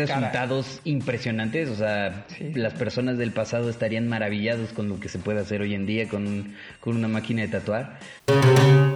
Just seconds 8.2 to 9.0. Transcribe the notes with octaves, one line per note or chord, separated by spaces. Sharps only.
C#3
C3
C#3